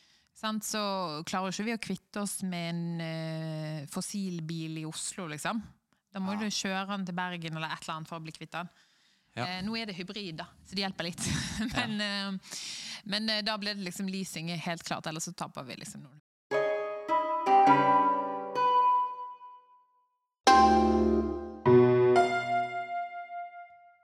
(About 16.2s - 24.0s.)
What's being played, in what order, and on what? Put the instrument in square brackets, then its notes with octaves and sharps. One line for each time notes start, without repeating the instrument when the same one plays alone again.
[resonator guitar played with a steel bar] G#4 C#5 D#5
E4 D#5
G#3 C4 G4
C#3 G3 C#4 D4 G4 B4
B4
[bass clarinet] D2 [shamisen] C4 [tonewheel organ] D#4 F4 G4
[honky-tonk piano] B2
F5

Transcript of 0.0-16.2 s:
Sant? Så klarer ikke vi å kvitte oss med en eh, fossilbil i Oslo, liksom. Da må du kjøre den til Bergen eller et eller annet for å bli kvitt den. Ja. Eh, nå er det hybrid, da, så det hjelper litt. men eh, men eh, da ble det liksom leasing helt klart, ellers så taper vi liksom noen